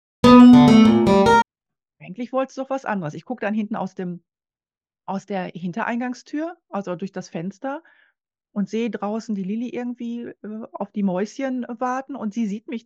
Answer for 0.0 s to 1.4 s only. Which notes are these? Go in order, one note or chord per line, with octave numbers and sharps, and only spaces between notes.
B3
F#5
D3
A3
A#2
G3
A#4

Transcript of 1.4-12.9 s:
eigentlich wolltest du doch was anderes. Ich gucke dann hinten aus dem, aus der Hintereingangstür, also durch das Fenster und sehe draußen die Lilly irgendwie äh, auf die Mäuschen warten und sie sieht mich